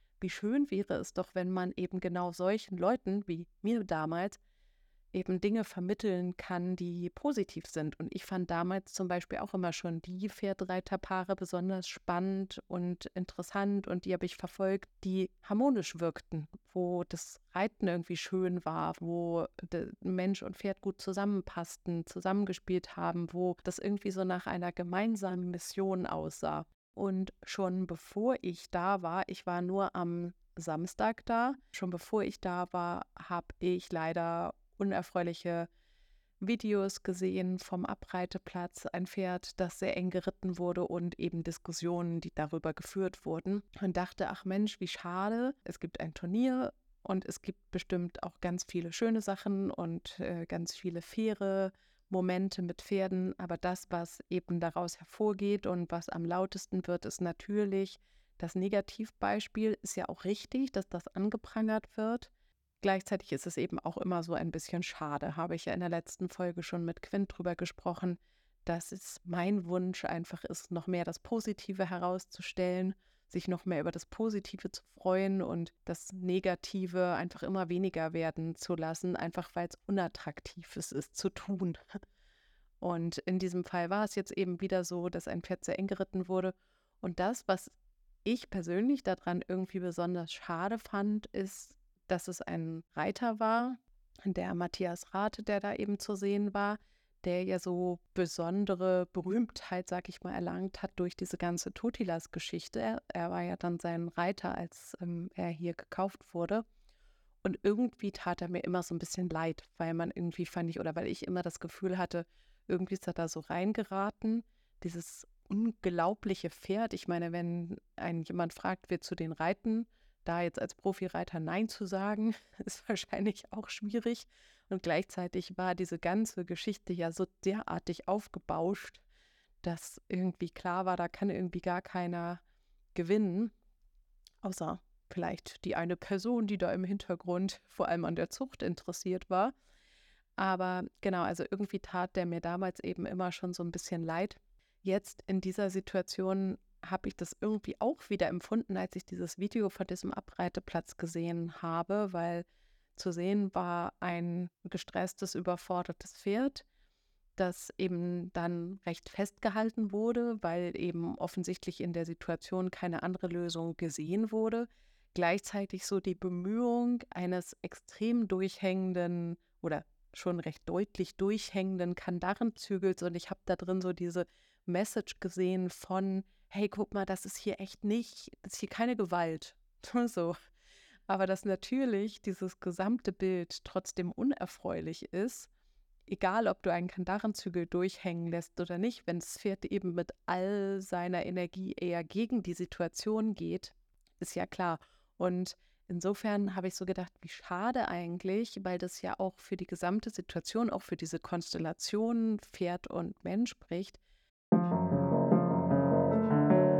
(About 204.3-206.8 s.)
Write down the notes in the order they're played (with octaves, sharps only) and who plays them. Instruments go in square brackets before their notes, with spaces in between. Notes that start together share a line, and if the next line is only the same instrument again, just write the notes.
[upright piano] F3
F#2
C#3
F#1
F3
F#2
C#3
F#1
A3
D3
F#3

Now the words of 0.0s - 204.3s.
wie schön wäre es doch, wenn man eben genau solchen Leuten wie mir damals eben Dinge vermitteln kann, die positiv sind. Und ich fand damals zum Beispiel auch immer schon die Pferdreiterpaare besonders spannend und interessant und die habe ich verfolgt, die harmonisch wirkten, wo das Reiten irgendwie schön war, wo Mensch und Pferd gut zusammenpassten, zusammengespielt haben, wo das irgendwie so nach einer gemeinsamen Mission aussah. Und schon bevor ich da war, ich war nur am Samstag da. Schon bevor ich da war, habe ich leider unerfreuliche Videos gesehen vom Abreiteplatz, ein Pferd, das sehr eng geritten wurde und eben Diskussionen, die darüber geführt wurden. Und dachte, ach Mensch, wie schade, es gibt ein Turnier und es gibt bestimmt auch ganz viele schöne Sachen und äh, ganz viele faire Momente mit Pferden. Aber das, was eben daraus hervorgeht und was am lautesten wird, ist natürlich das Negativbeispiel. Ist ja auch richtig, dass das angeprangert wird. Gleichzeitig ist es eben auch immer so ein bisschen schade, habe ich ja in der letzten Folge schon mit Quint drüber gesprochen, dass es mein Wunsch einfach ist, noch mehr das Positive herauszustellen, sich noch mehr über das Positive zu freuen und das Negative einfach immer weniger werden zu lassen, einfach weil es unattraktiv ist, es zu tun. Und in diesem Fall war es jetzt eben wieder so, dass ein Pferd sehr eng geritten wurde. Und das, was ich persönlich daran irgendwie besonders schade fand, ist, dass es ein Reiter war, der Matthias Rate, der da eben zu sehen war, der ja so besondere Berühmtheit, sag ich mal, erlangt hat durch diese ganze Totilas-Geschichte. Er, war ja dann sein Reiter, als ähm, er hier gekauft wurde. Und irgendwie tat er mir immer so ein bisschen leid, weil man irgendwie fand ich, oder weil ich immer das Gefühl hatte, irgendwie ist er da so reingeraten. Dieses unglaubliche Pferd. Ich meine, wenn ein jemand fragt, wer zu den reiten, da jetzt als Profireiter Nein zu sagen, ist wahrscheinlich auch schwierig. Und gleichzeitig war diese ganze Geschichte ja so derartig aufgebauscht, dass irgendwie klar war, da kann irgendwie gar keiner gewinnen, außer vielleicht die eine Person, die da im Hintergrund vor allem an der Zucht interessiert war. Aber genau, also irgendwie tat der mir damals eben immer schon so ein bisschen leid. Jetzt in dieser Situation habe ich das irgendwie auch wieder empfunden, als ich dieses Video von diesem Abreiteplatz gesehen habe, weil zu sehen war ein gestresstes, überfordertes Pferd, das eben dann recht festgehalten wurde, weil eben offensichtlich in der Situation keine andere Lösung gesehen wurde. Gleichzeitig so die Bemühung eines extrem durchhängenden oder schon recht deutlich durchhängenden Kandarrenzügels und ich habe da drin so diese Message gesehen von, hey, guck mal, das ist hier echt nicht, das ist hier keine Gewalt. so. Aber dass natürlich dieses gesamte Bild trotzdem unerfreulich ist, egal ob du einen Kandarrenzügel durchhängen lässt oder nicht, wenn das Pferd eben mit all seiner Energie eher gegen die Situation geht, ist ja klar. Und insofern habe ich so gedacht, wie schade eigentlich, weil das ja auch für die gesamte Situation, auch für diese Konstellation Pferd und Mensch spricht,